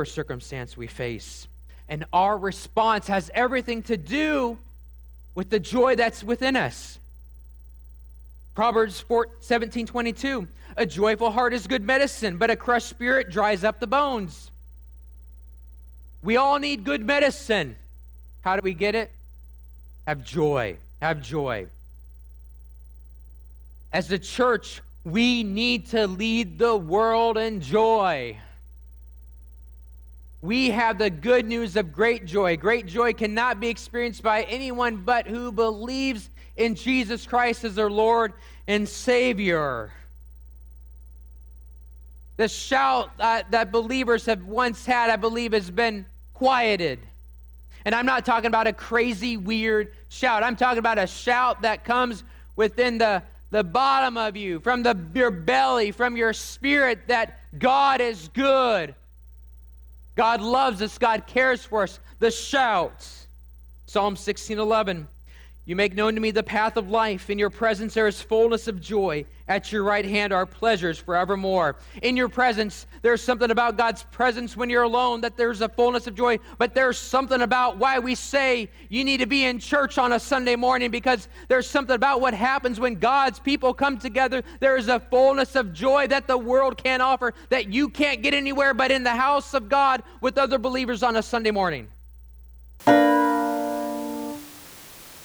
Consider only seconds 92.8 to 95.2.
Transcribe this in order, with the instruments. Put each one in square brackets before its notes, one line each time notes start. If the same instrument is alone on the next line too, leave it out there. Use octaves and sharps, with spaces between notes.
[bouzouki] A#3 B4 [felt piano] D4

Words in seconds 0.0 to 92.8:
circumstance we face. And our response has everything to do with the joy that's within us. Proverbs 4, 17 22. A joyful heart is good medicine, but a crushed spirit dries up the bones. We all need good medicine. How do we get it? Have joy. Have joy. As the church, we need to lead the world in joy. We have the good news of great joy. Great joy cannot be experienced by anyone but who believes in Jesus Christ as their Lord and Savior. The shout uh, that believers have once had, I believe, has been quieted. And I'm not talking about a crazy, weird shout. I'm talking about a shout that comes within the, the bottom of you, from the, your belly, from your spirit, that God is good God loves us. God cares for us. The shouts. Psalm 16:11. You make known to me the path of life. In your presence there is fullness of joy. At your right hand are pleasures forevermore. In your presence, there's something about God's presence when you're alone that there's a fullness of joy. But there's something about why we say you need to be in church on a Sunday morning because there's something about what happens when God's people come together. There is a fullness of joy that the world can't offer, that you can't get anywhere but in the house of God with other believers on a Sunday morning.